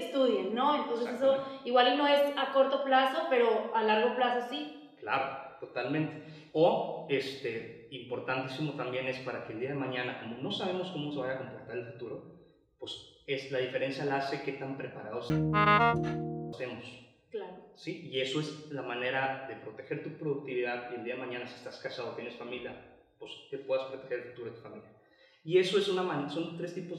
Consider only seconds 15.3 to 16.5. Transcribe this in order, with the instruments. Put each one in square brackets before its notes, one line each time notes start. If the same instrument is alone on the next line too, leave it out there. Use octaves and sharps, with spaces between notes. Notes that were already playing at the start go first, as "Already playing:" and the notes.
Already playing: [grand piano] D#2 D#3 A#3 D#4
[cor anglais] G#3
G#3
A#3
[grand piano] D#3 A#3 F4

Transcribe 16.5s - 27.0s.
estemos. Claro. ¿sí? Y eso es la manera de proteger tu productividad y el día de mañana si estás casado o tienes familia, pues que puedas proteger el futuro de tu familia. Y eso es una son tres tipos